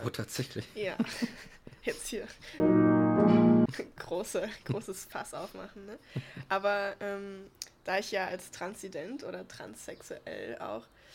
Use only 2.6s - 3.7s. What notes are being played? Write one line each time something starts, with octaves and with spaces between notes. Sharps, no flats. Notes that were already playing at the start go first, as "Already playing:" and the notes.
Already playing: A#2 F#3 A#3 D#4
A#2 F3 G#3